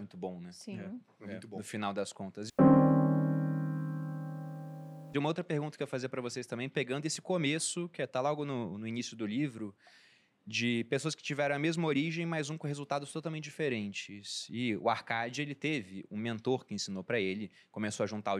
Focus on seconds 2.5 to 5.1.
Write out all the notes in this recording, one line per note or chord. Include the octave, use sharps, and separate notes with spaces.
D#3 G3 C4 C#4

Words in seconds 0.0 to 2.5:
muito bom, né? Sim. É, é muito bom. No final das contas.